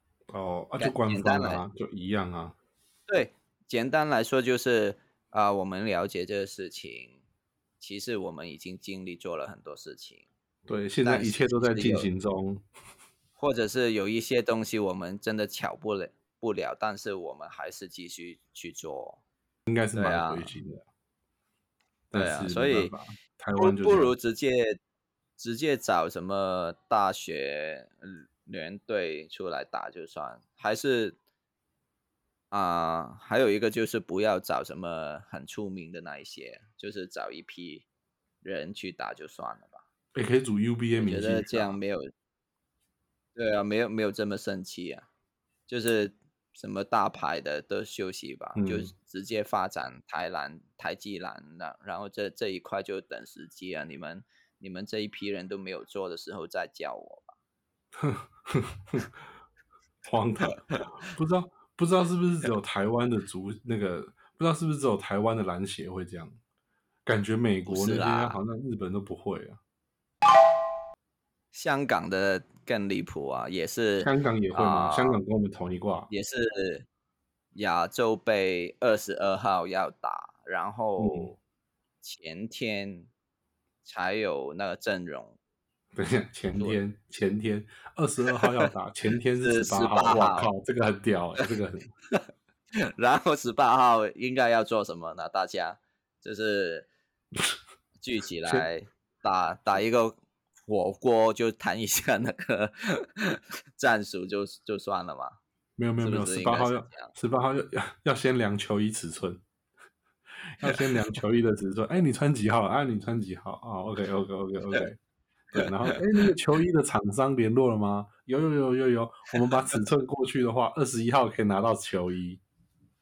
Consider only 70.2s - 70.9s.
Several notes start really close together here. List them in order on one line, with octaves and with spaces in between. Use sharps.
G#5 D6 C6 G5 E5